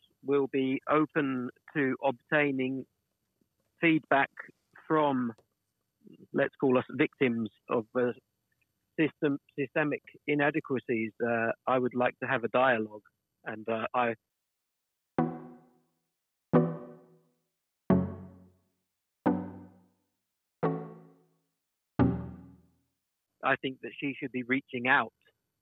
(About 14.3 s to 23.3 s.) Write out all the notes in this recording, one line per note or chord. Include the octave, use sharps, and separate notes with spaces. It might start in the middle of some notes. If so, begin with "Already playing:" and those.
E3 B3 F#4 B4
E3 B3 F#4 B4 D5
F#2 C#3 F#3 A3
G2 F#3 B3 D4
E3 A3 C#4 F#4
E2 B2 F#3 C#4 G4